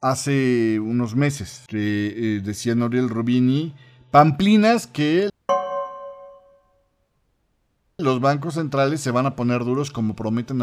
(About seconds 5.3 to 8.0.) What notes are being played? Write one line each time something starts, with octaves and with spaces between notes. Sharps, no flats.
C#5 F#5 C6 C#6